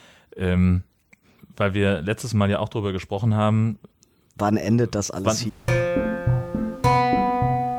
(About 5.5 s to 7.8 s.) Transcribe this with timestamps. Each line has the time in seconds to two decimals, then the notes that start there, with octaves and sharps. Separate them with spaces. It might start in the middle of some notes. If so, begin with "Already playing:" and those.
5.68 B2 F3
5.96 A3 C4
6.26 B2
6.54 A3 C4
6.84 C3 B3
7.13 G3 C4
7.41 C3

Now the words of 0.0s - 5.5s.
ähm, weil wir letztes Mal ja auch drüber gesprochen haben, Wann endet das alles wann, hier?